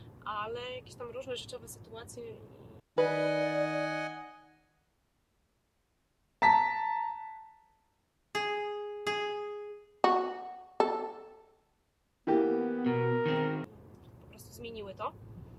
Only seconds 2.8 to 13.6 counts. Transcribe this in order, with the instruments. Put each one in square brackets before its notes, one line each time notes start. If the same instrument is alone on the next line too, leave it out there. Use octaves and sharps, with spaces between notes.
[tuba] D#3 [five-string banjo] B4 [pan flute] D5 [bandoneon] D#5 F#5 G#5
[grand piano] A5 A#5 B6
[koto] G#4
G#4
[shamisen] F#4
A4
[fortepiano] E3 A#3 G4 [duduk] B3
[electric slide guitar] B2 [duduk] A#4
[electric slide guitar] D#3 C4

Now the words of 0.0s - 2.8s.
Ale jakieś tam różne życiowe sytuacje